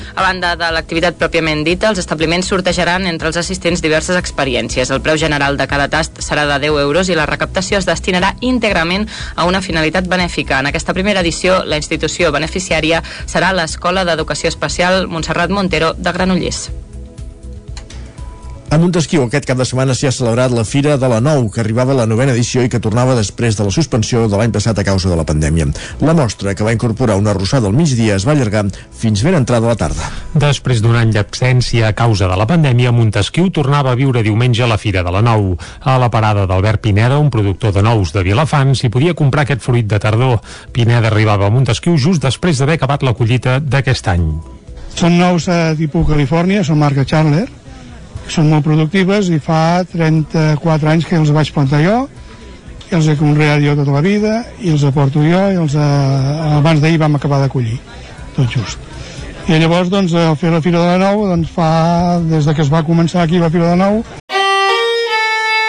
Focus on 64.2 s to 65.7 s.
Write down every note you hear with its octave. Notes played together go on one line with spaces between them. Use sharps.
G4
A#4
A4